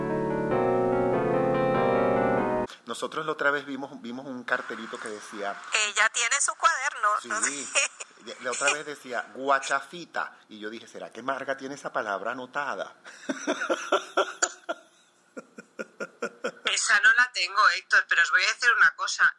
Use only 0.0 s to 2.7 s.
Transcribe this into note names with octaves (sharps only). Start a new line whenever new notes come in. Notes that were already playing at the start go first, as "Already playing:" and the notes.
Already playing: D3 F#3 A3 E4
D#4
D4
B2 F#3 A#3 C4
C#4
C#3 F3 A3 B3
C4
C4
B2 G3 A#3 C4
C#4
D4
B2 G#3 B3 D#4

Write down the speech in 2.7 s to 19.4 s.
nosotros la otra vez vimos, vimos un cartelito que decía... Ella tiene su cuaderno. Sí, la otra vez decía guachafita. Y yo dije, ¿será que Marga tiene esa palabra anotada? Esa no la tengo, Héctor, pero os voy a decir una cosa.